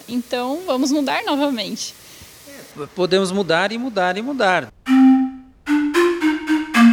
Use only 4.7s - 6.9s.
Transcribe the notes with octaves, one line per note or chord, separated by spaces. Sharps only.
C4
D4
F4
D#4
D#4
A#3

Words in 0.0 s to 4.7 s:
Então vamos mudar novamente. Podemos mudar e mudar e mudar.